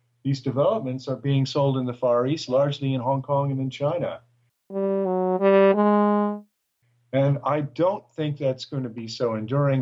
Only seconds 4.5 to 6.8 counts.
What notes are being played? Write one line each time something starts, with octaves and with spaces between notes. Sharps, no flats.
G3
F#3
G3
G#3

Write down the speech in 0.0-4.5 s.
these developments are being sold in the Far East, largely in Hong Kong and in China.